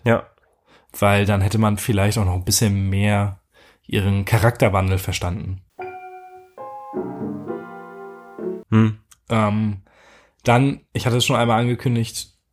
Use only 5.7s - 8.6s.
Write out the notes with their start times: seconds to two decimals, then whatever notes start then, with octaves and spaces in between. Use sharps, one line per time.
5.78 F#4 F#5 F6 D7
6.58 C5 G#5
6.93 B1 C3 F#3 D4
7.20 G#2 D3 A#3
7.46 F3 A#3 F4 G4 B4
8.38 F#3 A3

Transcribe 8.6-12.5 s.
Hm. Ähm, dann, ich hatte es schon einmal angekündigt,